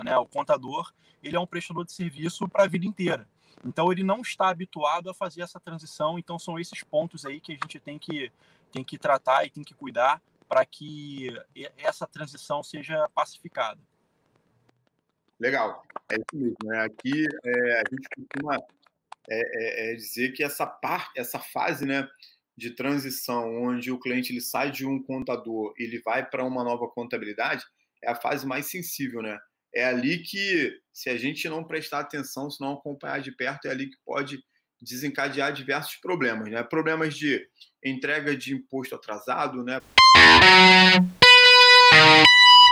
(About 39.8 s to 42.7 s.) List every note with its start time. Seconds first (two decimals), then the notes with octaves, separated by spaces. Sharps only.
39.98 C6
40.15 E2
40.42 F#3
41.23 B4
41.92 D#3
42.25 B5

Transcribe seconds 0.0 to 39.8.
Né? O contador ele é um prestador de serviço para a vida inteira. Então ele não está habituado a fazer essa transição. Então são esses pontos aí que a gente tem que, tem que tratar e tem que cuidar para que essa transição seja pacificada. Legal, é isso mesmo. Né? Aqui é, a gente costuma é, é, é, dizer que essa parte, essa fase, né, de transição, onde o cliente ele sai de um contador, ele vai para uma nova contabilidade, é a fase mais sensível, né? É ali que, se a gente não prestar atenção, se não acompanhar de perto, é ali que pode desencadear diversos problemas, né? Problemas de entrega de imposto atrasado, né?